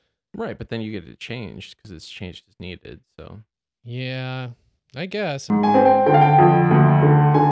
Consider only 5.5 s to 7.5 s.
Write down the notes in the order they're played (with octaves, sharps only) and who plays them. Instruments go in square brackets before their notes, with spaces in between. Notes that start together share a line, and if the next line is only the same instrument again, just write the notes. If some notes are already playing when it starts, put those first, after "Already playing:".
Already playing: [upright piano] G#2
G#5
C4
G5
D3 G5
F5
G5
F2
D2
D3
D3 G#5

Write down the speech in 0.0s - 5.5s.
Right, but then you get it changed because it's changed as needed. So Yeah, I guess.